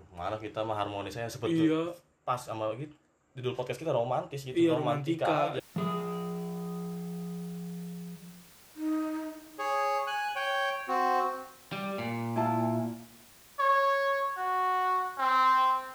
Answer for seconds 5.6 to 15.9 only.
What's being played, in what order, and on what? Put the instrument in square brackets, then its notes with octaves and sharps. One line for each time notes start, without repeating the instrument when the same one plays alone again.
[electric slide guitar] F3 G#4
[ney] D#4
[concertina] G#4 C#5
G#5 F#6
C#5 G5
C4 F#4
[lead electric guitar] G3
A#2
[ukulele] E4 F4 A5
[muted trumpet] C#5
F#4
C4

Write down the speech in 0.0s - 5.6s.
mana kita mah harmonisnya seperti iya. pas sama gitu judul podcast kita romantis gitu Iya, romantika, romantika, aja.